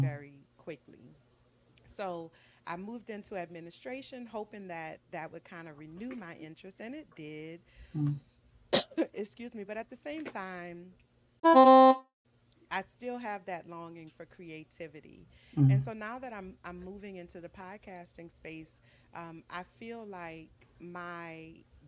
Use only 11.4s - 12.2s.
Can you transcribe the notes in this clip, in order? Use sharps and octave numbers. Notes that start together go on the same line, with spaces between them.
E4
C4
C4